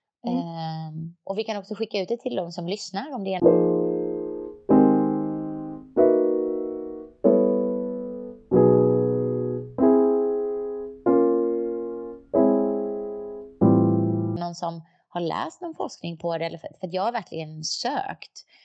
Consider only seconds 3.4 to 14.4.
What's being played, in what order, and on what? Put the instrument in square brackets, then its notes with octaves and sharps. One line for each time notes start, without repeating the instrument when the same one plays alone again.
[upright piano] F3 A#3 D#4 G#4 C5
D#3 G#3 C4 D#4 G4
A#3 D#4 F#4 B4 E5
G3 B3 E4 A4 C#5
B2 F#3 B3 D#4 G#4
C4 E4 G#4
A#3 C#4 F4
G#3 C4 E4 G#4 C#5
A2 E3 G3 C4 F4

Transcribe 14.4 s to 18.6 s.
någon som har läst någon forskning på det. Eller för, för jag har verkligen sökt